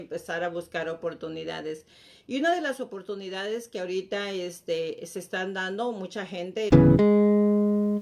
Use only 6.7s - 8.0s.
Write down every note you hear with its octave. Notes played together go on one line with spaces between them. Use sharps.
D1 C#3 E3 B3
G#3